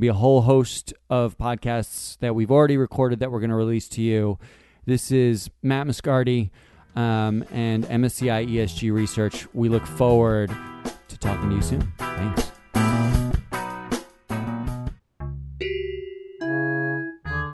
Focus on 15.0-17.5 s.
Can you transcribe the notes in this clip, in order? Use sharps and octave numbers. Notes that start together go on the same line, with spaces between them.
C#2
F#4 G4
C#3 E4 G#5
D#2 D3 G#4